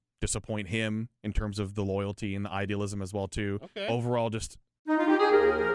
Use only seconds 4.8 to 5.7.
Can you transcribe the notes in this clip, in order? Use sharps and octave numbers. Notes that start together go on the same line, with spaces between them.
D#4
F4
G4
G#4
D#2 A#4
F3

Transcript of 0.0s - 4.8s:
disappoint him in terms of the loyalty and the idealism as well too. Okay. Overall, just